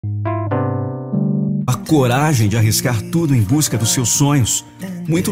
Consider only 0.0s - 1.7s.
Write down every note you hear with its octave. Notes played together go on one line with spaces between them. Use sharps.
G#2
E4 F4
C3 B3 D4
D3 G3 A3